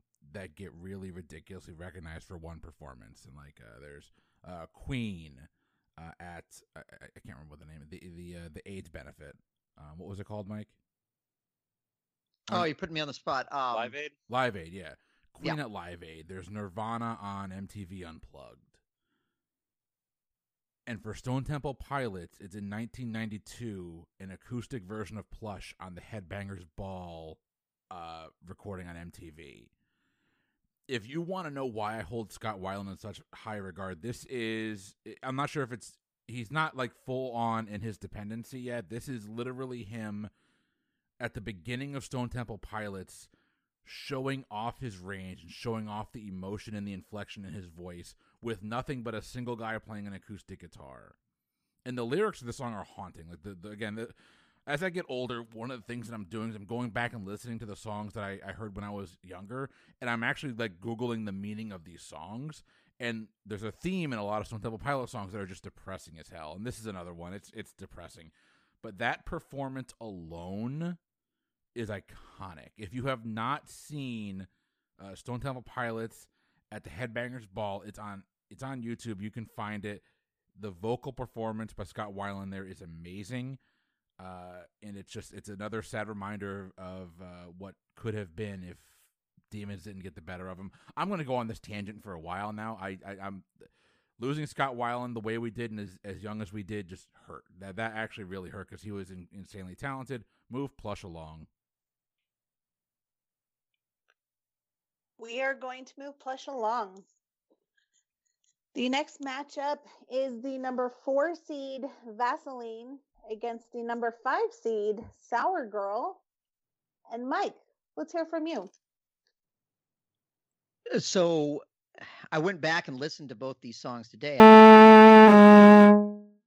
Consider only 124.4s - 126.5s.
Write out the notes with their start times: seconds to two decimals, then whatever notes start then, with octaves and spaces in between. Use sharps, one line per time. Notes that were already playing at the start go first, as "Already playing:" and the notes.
Already playing: A3
125.27 G#3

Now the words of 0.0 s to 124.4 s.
that get really ridiculously recognized for one performance, and like uh, there's uh, Queen uh, at I, I, can't remember the name of the the uh, the AIDS benefit. Um, what was it called, Mike? Oh, you put me on the spot. Um, Live Aid. Live Aid, yeah. Queen yeah. at Live Aid. There's Nirvana on MTV Unplugged. And for Stone Temple Pilots, it's in 1992, an acoustic version of Plush on the Headbangers Ball uh, recording on MTV if you want to know why I hold Scott Weiland in such high regard, this is I'm not sure if it's he's not like full on in his dependency yet. This is literally him at the beginning of Stone Temple Pilots showing off his range and showing off the emotion and the inflection in his voice with nothing but a single guy playing an acoustic guitar. And the lyrics of the song are haunting. Like the, the again, the, as I get older, one of the things that I'm doing is I'm going back and listening to the songs that I, I heard when I was younger, and I'm actually like googling the meaning of these songs. And there's a theme in a lot of Stone Temple Pilot songs that are just depressing as hell. And this is another one. It's it's depressing, but that performance alone is iconic. If you have not seen uh, Stone Temple Pilots at the Headbangers Ball, it's on it's on YouTube. You can find it. The vocal performance by Scott Weiland there is amazing. Uh, and it's just it's another sad reminder of uh, what could have been if demons didn't get the better of him. I'm going to go on this tangent for a while now. I, I am losing Scott Weiland the way we did and as, as young as we did just hurt. That that actually really hurt because he was in, insanely talented. Move plush along. We are going to move plush along. The next matchup is the number four seed Vaseline against the number five seed Sour Girl. And Mike, let's hear from you. Uh, so I went back and listened to both these songs today.